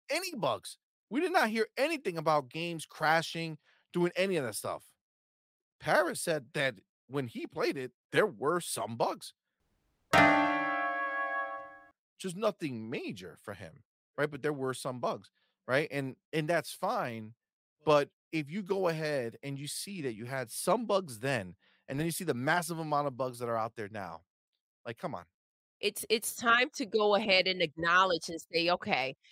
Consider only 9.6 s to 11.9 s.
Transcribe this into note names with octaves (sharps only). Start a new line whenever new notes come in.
D4 D#4 C#5 E5 F5 G5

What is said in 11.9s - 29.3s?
just nothing major for him, right? But there were some bugs, right? And and that's fine. But if you go ahead and you see that you had some bugs then, and then you see the massive amount of bugs that are out there now, like, come on. it's it's time to go ahead and acknowledge and say, okay,